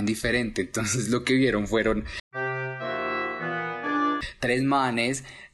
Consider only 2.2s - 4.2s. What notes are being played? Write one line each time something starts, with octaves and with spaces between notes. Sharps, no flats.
C3 G4
D#2 F3 A#3 F4 F#4 E5
A#2 E3 B3
C#2 D4 D5 G#5